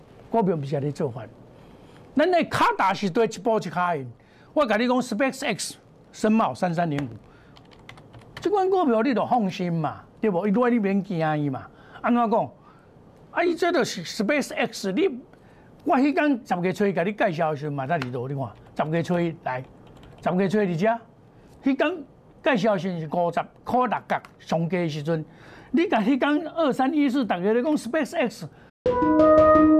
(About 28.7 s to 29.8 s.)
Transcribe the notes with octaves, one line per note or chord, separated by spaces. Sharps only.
B4
D#4
D#5
D#5
D#4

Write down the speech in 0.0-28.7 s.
股票不是安尼做法。咱那卡达是对一波一卡的，我跟你讲，Space X 深茂三三零五，这款股票你都放心嘛。对不？伊都你免惊伊嘛？安怎讲？啊，伊这个是 Space X，你 我迄天十月初，甲你介绍的时候嘛，在里头你看，十个吹来，十月初伫遮，迄天介绍信是五十块六角上价时阵，你甲迄天二三一四，大家咧讲 Space X